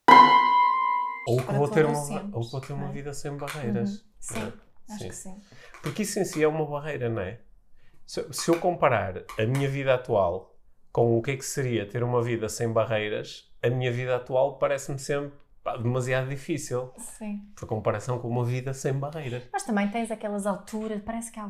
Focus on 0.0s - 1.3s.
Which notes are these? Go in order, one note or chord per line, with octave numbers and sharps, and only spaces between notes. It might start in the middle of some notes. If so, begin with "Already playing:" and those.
B5 C6